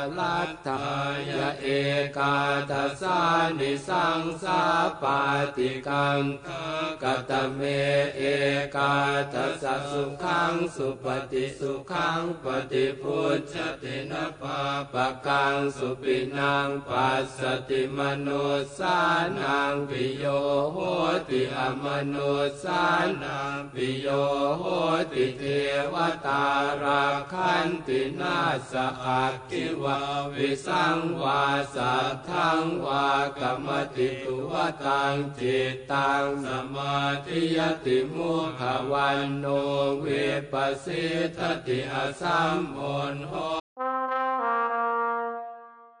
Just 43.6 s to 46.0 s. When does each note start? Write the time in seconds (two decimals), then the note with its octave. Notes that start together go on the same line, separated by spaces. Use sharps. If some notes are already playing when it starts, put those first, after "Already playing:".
43.79 C4
44.08 C4
44.40 A#3
44.70 A#3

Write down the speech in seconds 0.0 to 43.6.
ลัตถายเอกาทัสานิสังสาปาติกังกตเมเอกาทัสสะสุขังสุปฏิสุขังปฏิพุทธตินะปาปะกังสุปินังปัสสติมโนสานังปิโยโหติอมโนสานังปิโยโหติเทวตาราคันตินาสอักขิวาวิสังวาสัทธังวากรรมติตุวตังจิตตังสมาธิยติมุขะวัณโณ วิปปะสีทะติ อะสัมมุฬโห